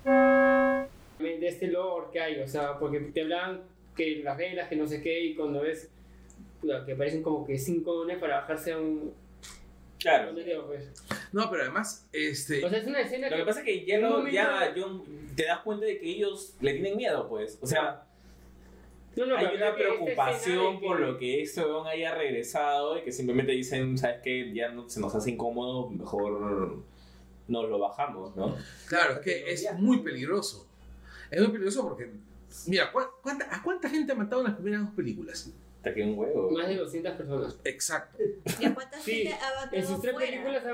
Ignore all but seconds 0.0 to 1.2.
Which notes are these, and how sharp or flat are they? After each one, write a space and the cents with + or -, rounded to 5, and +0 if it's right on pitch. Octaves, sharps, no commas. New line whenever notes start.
C4 -20 C#5 -20